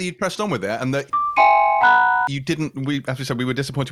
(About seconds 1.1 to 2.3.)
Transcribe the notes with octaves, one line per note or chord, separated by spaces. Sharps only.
D6
E5 G5 G#5 C6 C#7 D#7
F#5 A#5 B5 F#6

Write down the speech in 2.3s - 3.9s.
you didn't. We, as we said, we were disappointed